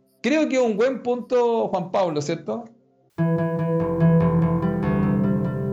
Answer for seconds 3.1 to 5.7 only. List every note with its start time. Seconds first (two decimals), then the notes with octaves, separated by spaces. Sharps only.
3.18 E3
3.38 E3
3.59 E3
3.80 F1
4.00 E3
4.20 F1
4.42 F1
4.62 G3
4.82 D2
5.03 C3
5.23 G3
5.44 G3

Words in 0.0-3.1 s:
creo que es un buen punto, Juan Pablo, ¿cierto?